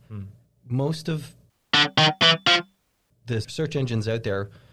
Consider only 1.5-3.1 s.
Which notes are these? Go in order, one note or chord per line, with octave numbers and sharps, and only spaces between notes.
D3
D#3
E3
F3